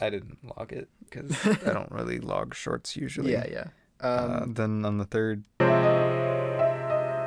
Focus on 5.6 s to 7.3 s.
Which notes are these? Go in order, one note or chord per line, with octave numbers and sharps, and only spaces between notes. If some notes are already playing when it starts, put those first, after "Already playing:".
Already playing: C3 F3 G#3 C4 C5 C#5
E5
D#5
D#5
E5
D#5